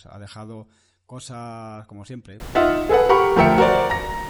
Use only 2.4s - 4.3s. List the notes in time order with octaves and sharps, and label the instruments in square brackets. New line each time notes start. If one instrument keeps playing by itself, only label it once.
[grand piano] D#4 F4 E5 F#5
G#4 A4 B4 F#5
G4 A#4 F#5 B5 C#6
D2 F3 A#4 E5 G5 C#7
F#4 A#4 C5 D5
A#5 A#6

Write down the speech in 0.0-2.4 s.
ha dejado cosas como siempre.